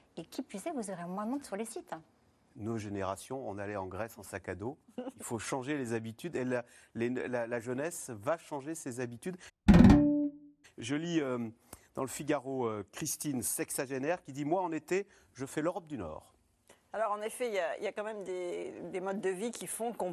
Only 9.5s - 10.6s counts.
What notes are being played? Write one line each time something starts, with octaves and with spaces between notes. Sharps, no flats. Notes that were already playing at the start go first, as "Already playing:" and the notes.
F#3
F3
B3
F#3
D4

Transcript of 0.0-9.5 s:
Et qui plus est, vous aurez moins de monde sur les sites nos générations, on allait en Grèce en sac à dos. Il faut changer les habitudes et la, jeunesse va changer ses habitudes.